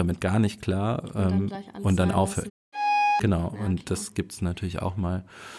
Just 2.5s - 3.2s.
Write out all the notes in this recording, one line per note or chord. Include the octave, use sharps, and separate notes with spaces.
G#5